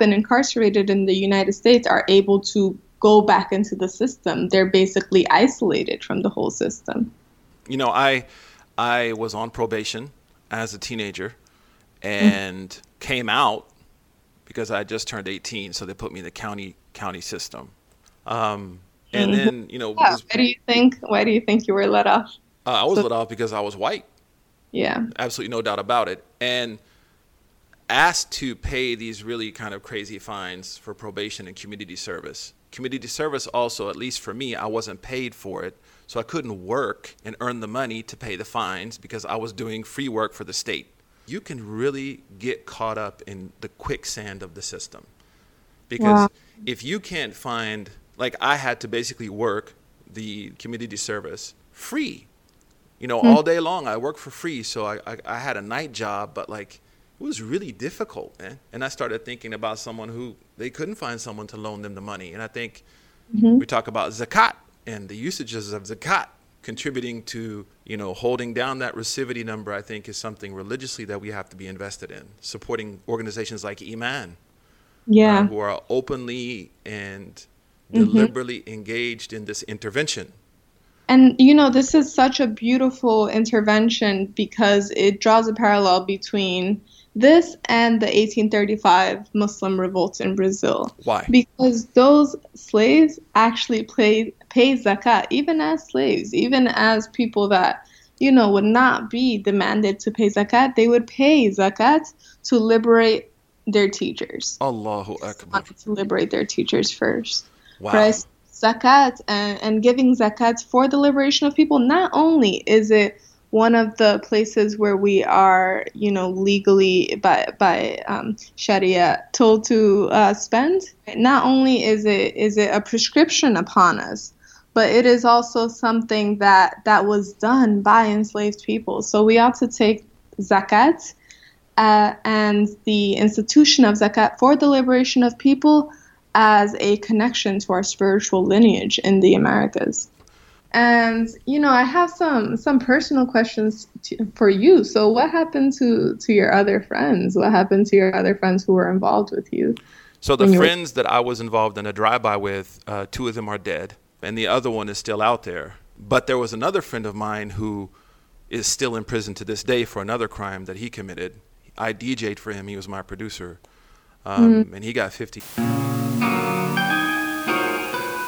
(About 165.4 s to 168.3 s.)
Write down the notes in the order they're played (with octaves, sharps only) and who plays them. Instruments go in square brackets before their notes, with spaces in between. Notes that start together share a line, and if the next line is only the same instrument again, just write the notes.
[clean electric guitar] A#2 C#3
D3 F#3 A#3 B3
G5
D#4 G#5
F4 F#4 G#4 A#4 C5 C#5
B4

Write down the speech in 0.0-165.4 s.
been incarcerated in the United States are able to go back into the system. They're basically isolated from the whole system. You know, I I was on probation as a teenager and mm-hmm. came out because I just turned 18, so they put me in the county county system. Um, and mm-hmm. then you know, yeah. was, why do you think? Why do you think you were let off? Uh, I was so, let off because I was white. Yeah, absolutely no doubt about it. And asked to pay these really kind of crazy fines for probation and community service. Community service also, at least for me, I wasn't paid for it, so I couldn't work and earn the money to pay the fines because I was doing free work for the state. You can really get caught up in the quicksand of the system because wow. if you can't find, like, I had to basically work the community service free you know, mm. all day long. I worked for free, so I, I, I had a night job, but like it was really difficult, man. And I started thinking about someone who they couldn't find someone to loan them the money. And I think mm-hmm. we talk about zakat and the usages of zakat contributing to you know holding down that recidivity number. I think is something religiously that we have to be invested in, supporting organizations like Iman, yeah, uh, who are openly and mm-hmm. deliberately engaged in this intervention and you know, this is such a beautiful intervention because it draws a parallel between this and the 1835 Muslim revolts in Brazil. Why? Because those slaves actually pay, pay zakat, even as slaves, even as people that, you know, would not be demanded to pay zakat, they would pay zakat to liberate their teachers. Allahu Akbar. To liberate their teachers first. Wow. Right? zakat and, and giving zakat for the liberation of people, not only is it one of the places where we are, you know, legally by by um, Sharia told to uh, spend. Not only is it is it a prescription upon us, but it is also something that that was done by enslaved people. So we ought to take zakat uh, and the institution of zakat for the liberation of people as a connection to our spiritual lineage in the Americas. And you know, I have some some personal questions to, for you. So, what happened to to your other friends? What happened to your other friends who were involved with you? So, the friends were- that I was involved in a drive-by with, uh, two of them are dead, and the other one is still out there. But there was another friend of mine who is still in prison to this day for another crime that he committed. I DJ'd for him. He was my producer, um, mm-hmm. and he got 50